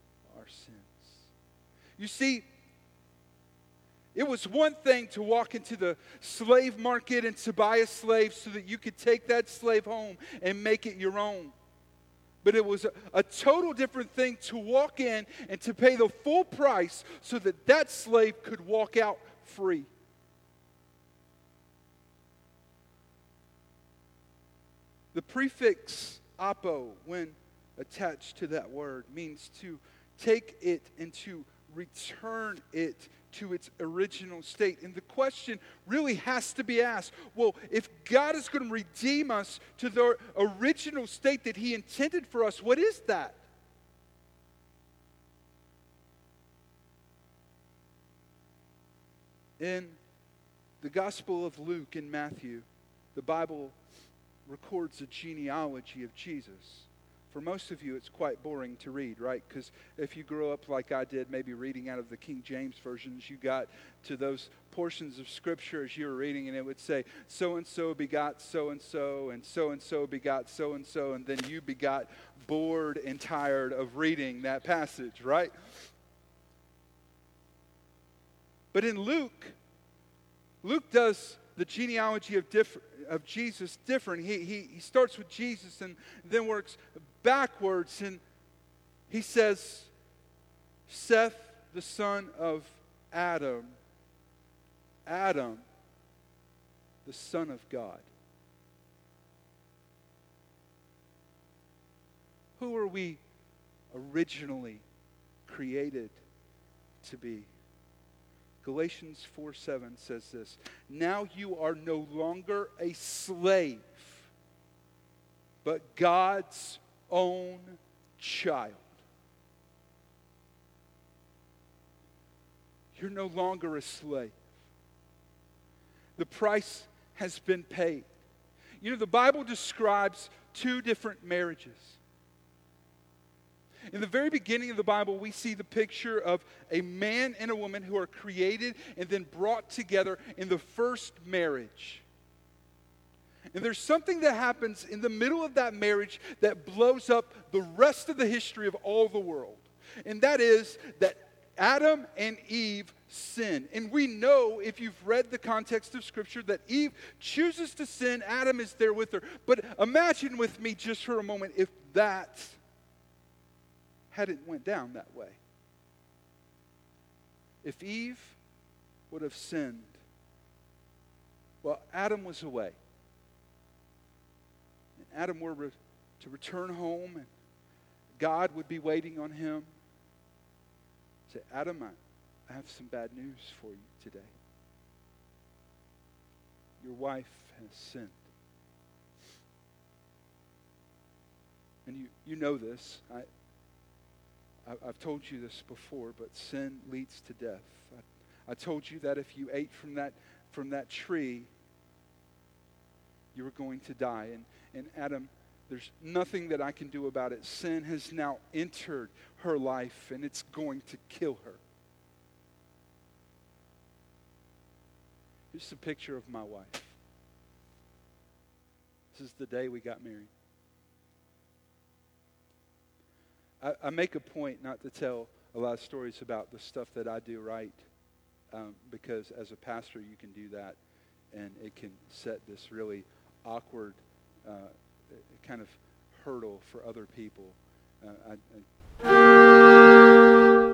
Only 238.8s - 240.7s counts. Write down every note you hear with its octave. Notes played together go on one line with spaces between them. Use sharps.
A#3 G4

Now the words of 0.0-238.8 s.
our sins. You see, it was one thing to walk into the slave market and to buy a slave so that you could take that slave home and make it your own. But it was a, a, total different thing to walk in and to pay the full price so that that slave could walk out free. The prefix apo, when attached to that word, means to take it and to return it to its original state. And the question really has to be asked well, if God is going to redeem us to the original state that He intended for us, what is that? In the Gospel of Luke and Matthew, the Bible records a genealogy of Jesus. For most of you, it's quite boring to read, right? Because if you grew up like I did, maybe reading out of the King James versions, you got to those portions of Scripture as you were reading, and it would say, so and so begot so and so, and so and so begot so and so, and then you begot bored and tired of reading that passage, right? But in Luke, Luke does the genealogy of, of Jesus different. He, he, he starts with Jesus and then works backwards. And he says, Seth, the son of Adam, Adam, the son of God. Who are we originally created to be? Galatians 4 7 says this Now you are no longer a slave, but God's own child. You're no longer a slave. The price has been paid. You know, the Bible describes two different marriages. In the very beginning of the Bible, we see the picture of a man and a woman who are created and then brought together in the first marriage. And there's something that happens in the middle of that marriage that blows up the rest of the history of all the world. And that is that Adam and Eve sin. And we know, if you've read the context of Scripture, that Eve chooses to sin. Adam is there with her. But imagine with me just for a moment if that hadn't went down that way. If Eve would have sinned, well, Adam was away. And Adam were re- to return home, and God would be waiting on him. Say, Adam, I, I have some bad news for you today. Your wife has sinned. And you, you know this. I, I, have told you this before, but sin leads to death. I, I told you that if you ate from that, from that tree, you were going to die. And, and Adam, there's nothing that I can do about it. Sin has now entered her life, and it's going to kill her. Here's a picture of my wife. This is the day we got married. I, I make a point not to tell a lot of stories about the stuff that I do right, um, because as a pastor, you can do that, and it can set this really awkward uh, kind of hurdle for other people. Uh, I, I,